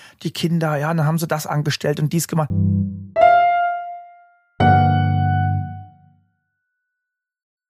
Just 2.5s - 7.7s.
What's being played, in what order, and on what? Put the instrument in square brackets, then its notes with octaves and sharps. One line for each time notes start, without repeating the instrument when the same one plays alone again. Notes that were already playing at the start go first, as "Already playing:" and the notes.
Already playing: [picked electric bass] G2 E3 G3
[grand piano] E5
F5
[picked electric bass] G2 D3 F3 A#3 [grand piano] F#5